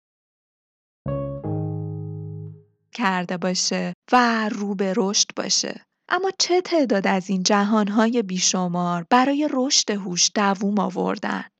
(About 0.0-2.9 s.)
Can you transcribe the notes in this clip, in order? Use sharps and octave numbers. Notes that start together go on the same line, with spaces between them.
C#2 C#5
G#2 D#3 G#4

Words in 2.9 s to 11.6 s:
کرده باشه و رو به رشد باشه. اما چه تعداد از این جهانهای بیشمار برای رشد هوش دووم آوردن؟